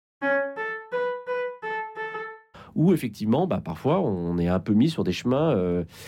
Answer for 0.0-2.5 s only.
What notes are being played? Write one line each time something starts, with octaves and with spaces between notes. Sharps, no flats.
C#4
A4
B4
B4
A4
A4